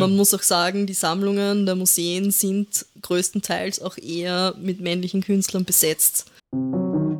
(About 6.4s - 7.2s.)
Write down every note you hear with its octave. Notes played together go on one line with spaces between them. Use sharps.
C3
F#3
D#3